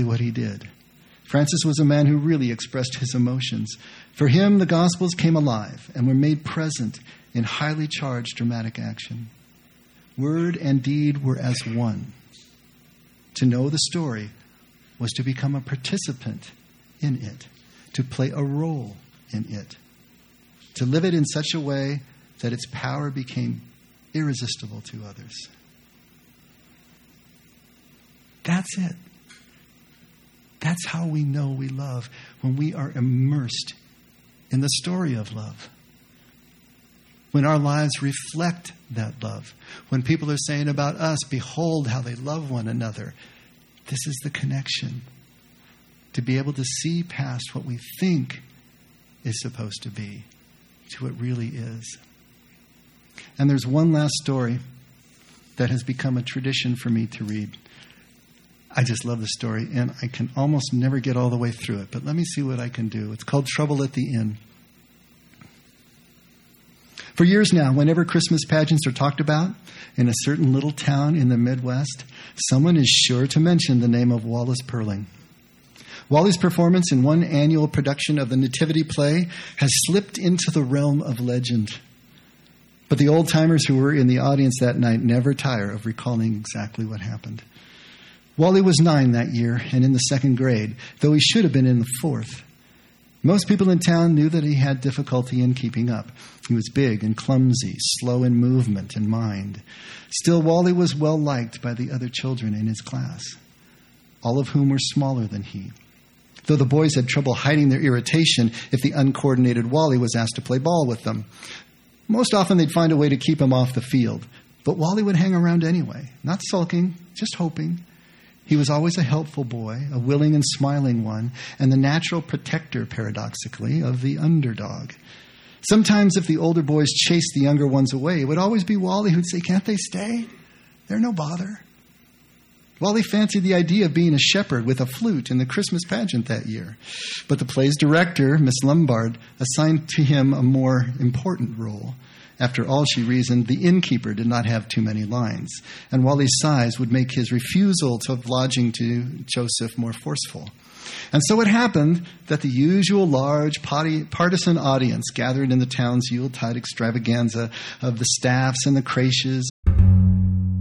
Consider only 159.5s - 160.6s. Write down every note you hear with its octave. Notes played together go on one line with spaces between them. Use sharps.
F2
F#2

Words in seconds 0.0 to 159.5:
what he did. Francis was a man who really expressed his emotions. For him, the Gospels came alive and were made present in highly charged dramatic action. Word and deed were as one. To know the story was to become a participant in it, to play a role in it, to live it in such a way that its power became irresistible to others. That's it. That's how we know we love when we are immersed in the story of love. When our lives reflect that love. When people are saying about us, behold how they love one another. This is the connection. To be able to see past what we think is supposed to be to what really is. And there's one last story that has become a tradition for me to read. I just love the story, and I can almost never get all the way through it, but let me see what I can do. It's called Trouble at the Inn. For years now, whenever Christmas pageants are talked about in a certain little town in the Midwest, someone is sure to mention the name of Wallace Purling. Wally's performance in one annual production of the Nativity play has slipped into the realm of legend. But the old timers who were in the audience that night never tire of recalling exactly what happened. Wally was nine that year and in the second grade, though he should have been in the fourth. Most people in town knew that he had difficulty in keeping up. He was big and clumsy, slow in movement and mind. Still, Wally was well liked by the other children in his class, all of whom were smaller than he though the boys had trouble hiding their irritation if the uncoordinated Wally was asked to play ball with them. Most often they'd find a way to keep him off the field, but Wally would hang around anyway, not sulking, just hoping. He was always a helpful boy, a willing and smiling one, and the natural protector, paradoxically, of the underdog. Sometimes, if the older boys chased the younger ones away, it would always be Wally who'd say, Can't they stay? They're no bother. Wally fancied the idea of being a shepherd with a flute in the Christmas pageant that year. But the play's director, Miss Lombard, assigned to him a more important role. After all, she reasoned, the innkeeper did not have too many lines, and Wally's size would make his refusal of lodging to Joseph more forceful. And so it happened that the usual large partisan audience gathered in the town's Yuletide extravaganza of the staffs and the creches,